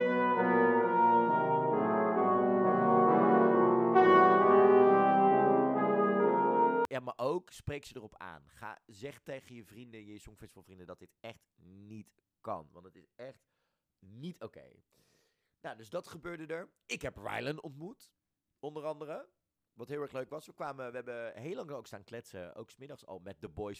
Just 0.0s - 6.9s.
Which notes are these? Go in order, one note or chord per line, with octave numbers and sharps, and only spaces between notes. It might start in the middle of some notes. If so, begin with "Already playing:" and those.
Already playing: B2 F#3 B3 B4
A#2 F#3 B3 A#4
A#2 F3 A#3 A#4
C3 D#3 F#3
A2 F#3 A3 C4 G#4
B2 G3 B3 F#4
C3 D#3 F#3 A#3
C#3 E3 G3 A#3
C3 F3 A#3
A2 E3 G3 B3 F#4
B2 G#3 B3 G4
E3 G3 C4
C#3 E3 G#3 C4
E3 G3 A#3 G#4
D3 F3 A3 C4 A#4